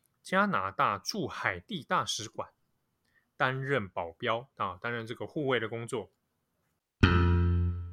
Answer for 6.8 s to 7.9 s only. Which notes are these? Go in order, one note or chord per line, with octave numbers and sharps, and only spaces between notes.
F2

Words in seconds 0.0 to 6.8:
加拿大驻海地大使馆担任保镖啊，担任这个护卫的工作。